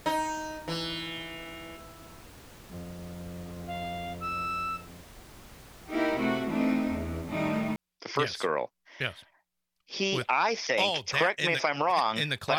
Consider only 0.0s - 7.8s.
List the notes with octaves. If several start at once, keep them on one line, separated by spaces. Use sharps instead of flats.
D#4
E3
F2
F5
E6
A#3 D#4 E4 G4 A#4
C3 A3 F#4
E3 A3 C4 D4 D#4
E2
A2 D#3 G3 A3 D4 D#4